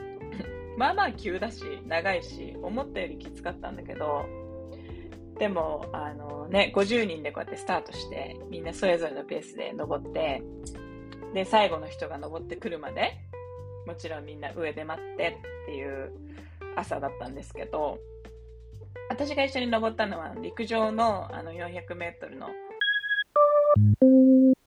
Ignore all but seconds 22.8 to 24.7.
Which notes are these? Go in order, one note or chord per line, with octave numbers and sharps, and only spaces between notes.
G#6
D5
G#2
C4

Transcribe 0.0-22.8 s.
まあまあ急だし、長いし、思ったよりきつかったんだけど、でも、あのね、50人でこうやってスタートして、みんなそれぞれのペースで登って、で、最後の人が登ってくるまで、もちろんみんな上で待ってっていう朝だったんですけど、私が一緒に登ったのは陸上のあの400メートルの